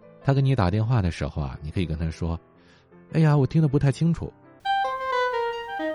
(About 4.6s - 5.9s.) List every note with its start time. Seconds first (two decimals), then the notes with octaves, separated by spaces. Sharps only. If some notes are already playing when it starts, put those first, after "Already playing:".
4.65 G5
4.84 C5
4.99 C5
5.12 B4
5.33 A#4
5.52 A#5
5.68 G5
5.79 D#4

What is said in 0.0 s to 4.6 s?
他给你打电话的时候啊，你可以跟他说：“哎呀，我听得不太清楚。”